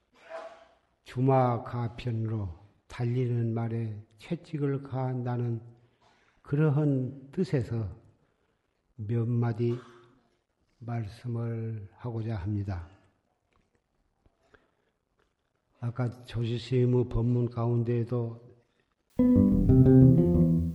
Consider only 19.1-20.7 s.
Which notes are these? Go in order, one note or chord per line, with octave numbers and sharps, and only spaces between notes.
B3
G2
E1
C3
C3
E2
F3
E2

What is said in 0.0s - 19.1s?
주마 가편으로 달리는 말에 채찍을 가한다는 그러한 뜻에서 몇 마디 말씀을 하고자 합니다. 아까 조지스님의 법문 가운데에도